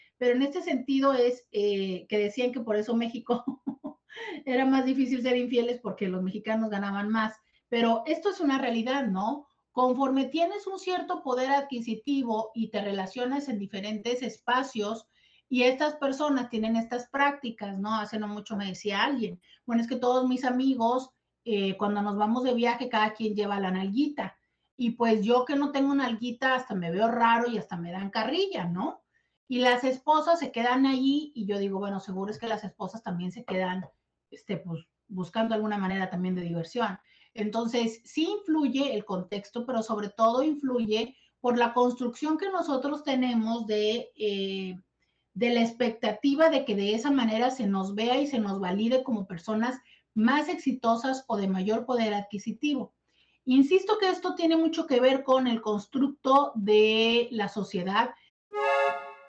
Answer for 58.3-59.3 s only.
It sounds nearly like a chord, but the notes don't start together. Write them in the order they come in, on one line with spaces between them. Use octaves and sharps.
G#4 C#5 A5 F5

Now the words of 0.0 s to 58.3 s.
pero en este sentido es eh, que decían que por eso México era más difícil ser infieles porque los mexicanos ganaban más. Pero esto es una realidad, ¿no? Conforme tienes un cierto poder adquisitivo y te relacionas en diferentes espacios, y estas personas tienen estas prácticas, ¿no? Hace no mucho me decía alguien, bueno, es que todos mis amigos, eh, cuando nos vamos de viaje, cada quien lleva la nalguita. Y pues yo que no tengo nalguita, hasta me veo raro y hasta me dan carrilla, ¿no? Y las esposas se quedan allí y yo digo, bueno, seguro es que las esposas también se quedan, este, pues, buscando alguna manera también de diversión. Entonces, sí influye el contexto, pero sobre todo influye por la construcción que nosotros tenemos de, eh, de la expectativa de que de esa manera se nos vea y se nos valide como personas más exitosas o de mayor poder adquisitivo. Insisto que esto tiene mucho que ver con el constructo de la sociedad